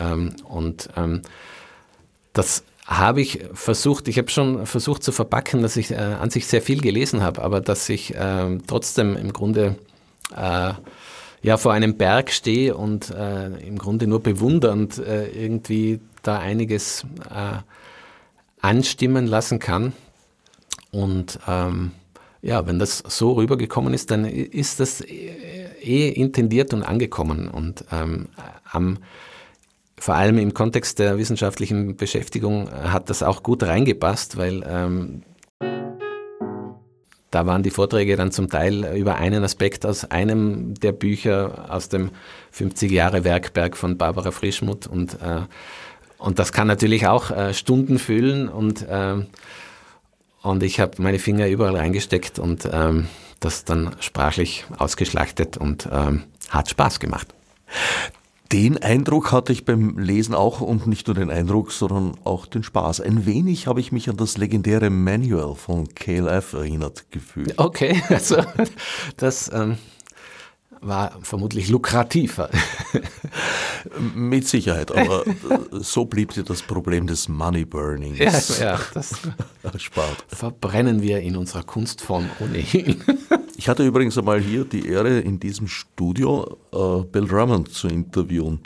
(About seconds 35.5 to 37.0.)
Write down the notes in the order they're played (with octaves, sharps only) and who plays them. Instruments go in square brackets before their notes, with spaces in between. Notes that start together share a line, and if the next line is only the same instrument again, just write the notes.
[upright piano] A#2 C#3 [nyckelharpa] F#4
[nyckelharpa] G#4
[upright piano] G#2 B2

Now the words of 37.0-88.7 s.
da waren die Vorträge dann zum Teil über einen Aspekt aus einem der Bücher aus dem 50 Jahre Werkberg von Barbara Frischmuth und, äh, und das kann natürlich auch äh, Stunden füllen und, äh, und ich habe meine Finger überall reingesteckt und ähm, das dann sprachlich ausgeschlachtet und ähm, hat Spaß gemacht. Den Eindruck hatte ich beim Lesen auch und nicht nur den Eindruck, sondern auch den Spaß. Ein wenig habe ich mich an das legendäre Manual von KLF erinnert gefühlt. Okay, also das ähm, war vermutlich lukrativer. Mit Sicherheit, aber so blieb dir das Problem des Money Burnings. Ja, ja das erspart. verbrennen wir in unserer Kunstform ohnehin. Ich hatte übrigens einmal hier die Ehre, in diesem Studio äh, Bill Drummond zu interviewen.